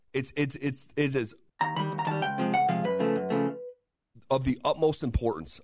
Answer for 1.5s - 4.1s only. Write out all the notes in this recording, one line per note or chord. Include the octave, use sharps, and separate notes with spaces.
D#2 A#5
D#3 G3 B5
D#2
A#5
D#3 G3 A5
C#2 G5
C3 F3 G#3
C#2 F#5
C3 F3 G#3 F5
F#2 B4
C#3 F3 A3
F#2
C#3 F3 A3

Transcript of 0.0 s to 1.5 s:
It's it's it's it is